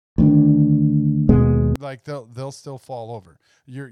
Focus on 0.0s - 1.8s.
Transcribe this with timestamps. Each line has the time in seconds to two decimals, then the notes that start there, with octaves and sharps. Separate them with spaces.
0.18 D2 D#3 D4
1.29 D#2 B2 G#3 B3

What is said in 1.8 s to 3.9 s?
Like they'll they'll still fall over. You're